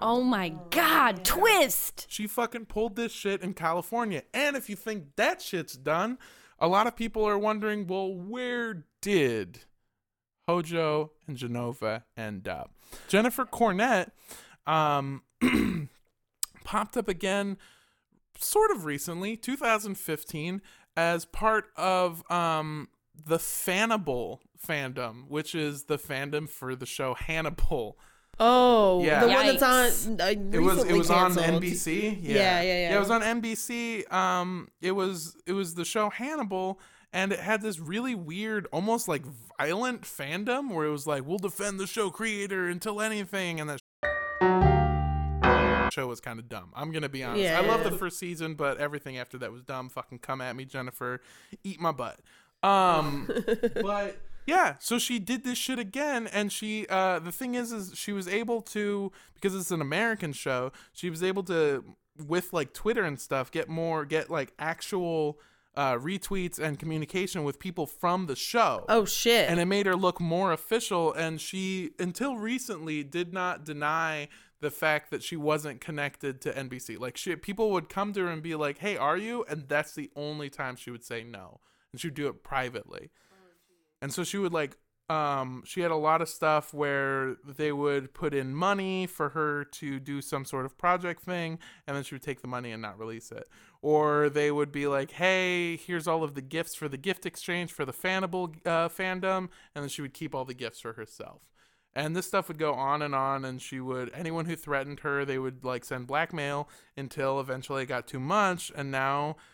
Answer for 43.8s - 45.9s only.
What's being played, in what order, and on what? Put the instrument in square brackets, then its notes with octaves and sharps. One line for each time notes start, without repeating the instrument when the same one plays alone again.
[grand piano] D5 A#6
F#3
[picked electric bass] D2 D3 [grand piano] G4 F5
[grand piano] D1 G#1 B4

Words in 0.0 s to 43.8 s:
Oh my god, twist! She fucking pulled this shit in California. And if you think that shit's done, a lot of people are wondering, well, where did Hojo and Jenova end up? Jennifer Cornett um, popped up again sort of recently, 2015, as part of um, the Fannibal fandom, which is the fandom for the show Hannibal. Oh, Yeah. the one that's on. Uh, It was it was on. NBC. Yeah. Yeah, yeah, yeah. it was on NBC. Um, it was it was the show Hannibal, and it had this really weird, almost like violent fandom where it was like, "We'll defend the show creator until anything," and that